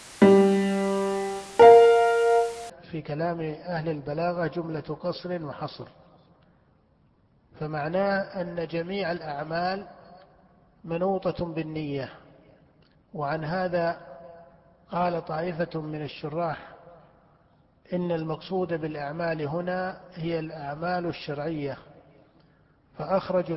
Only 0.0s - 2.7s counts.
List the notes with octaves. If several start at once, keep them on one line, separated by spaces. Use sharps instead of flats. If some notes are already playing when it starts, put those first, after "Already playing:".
G3
A#4 F5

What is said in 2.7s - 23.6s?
في كلام أهل البلاغة جملة قصر وحصر. فمعناه أن جميع الأعمال منوطة بالنية وعن هذا قال طائفة من الشراح إن المقصود بالأعمال هنا هي الأعمال الشرعية فأخرجوا